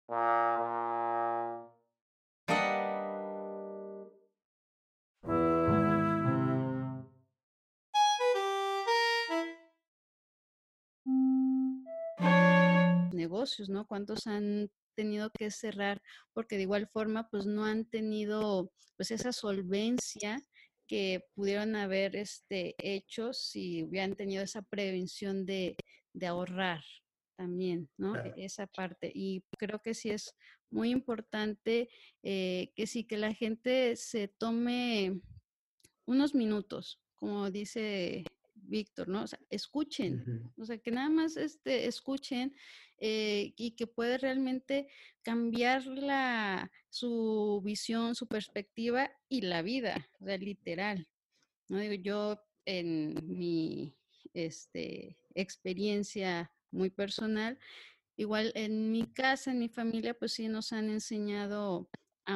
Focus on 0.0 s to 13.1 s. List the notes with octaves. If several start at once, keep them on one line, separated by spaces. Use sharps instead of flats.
A#2
A#2
G3 A#3 D4 B4 D#5 F#5
E2 E4
G#2 D#3 G#3
C3
G#5
B4
G4
A#4
E4
C4
E5
F3 D4 C#5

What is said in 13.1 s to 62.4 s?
negocios, ¿no? ¿Cuántos han tenido que cerrar porque de igual forma pues no han tenido pues esa solvencia que pudieron haber este, hecho si hubieran tenido esa prevención de, ahorrar también, ¿no? E, esa parte. Y creo que sí es muy importante eh, que sí, que la gente se tome unos minutos, como dice Víctor, ¿no? O sea, escuchen, o sea, que nada más este, escuchen eh, y que puede realmente cambiar la, su visión, su perspectiva y la vida, o sea, literal. ¿no? Digo, yo en mi este, experiencia muy personal, igual en mi casa, en mi familia, pues sí nos han enseñado a